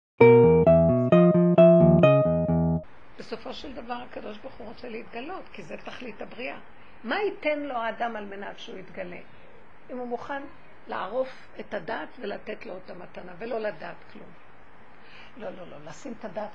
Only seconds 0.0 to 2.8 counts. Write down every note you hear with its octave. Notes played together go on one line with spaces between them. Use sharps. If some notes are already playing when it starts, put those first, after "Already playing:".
B2 A#4
E2
E2 E5
B2
F3 D#5
F3
F3 E5
D#2
C#3 D#5
E2
E2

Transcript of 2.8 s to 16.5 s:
בסופו של דבר הקדוש ברוך הוא רוצה להתגלות, כי זה תכלית הבריאה. מה ייתן לו האדם על מנת שהוא יתגלה? אם הוא מוכן לערוף את הדעת ולתת לו את המתנה, ולא לדעת כלום. לא, לא, לא, לשים את הדעת